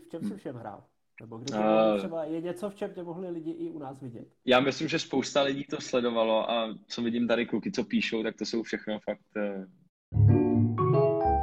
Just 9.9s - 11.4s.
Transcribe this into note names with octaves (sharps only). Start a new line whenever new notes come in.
D2 G#2 C#3
A#3 D4 F4 F#4
A2
C3 D#3 F#4 C#6
E4 G#4 E5
C#2 G5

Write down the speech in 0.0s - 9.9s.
V čem jsi všem hrál? Nebo kde uh, třeba je něco, v čem tě mohli lidi i u nás vidět? Já myslím, že spousta lidí to sledovalo a co vidím tady kluky, co píšou, tak to jsou všechno fakt uh,